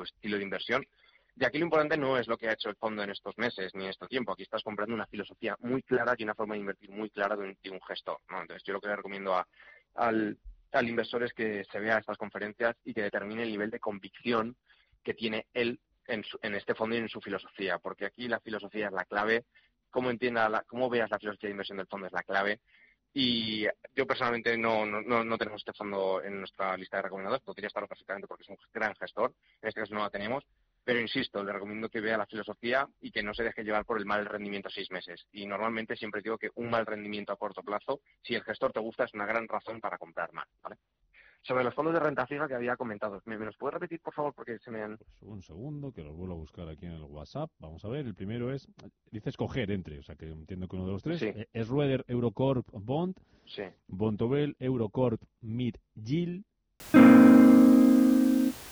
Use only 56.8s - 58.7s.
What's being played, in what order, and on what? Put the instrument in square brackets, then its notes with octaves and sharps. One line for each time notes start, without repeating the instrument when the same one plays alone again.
[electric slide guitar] A#3 C4 D#4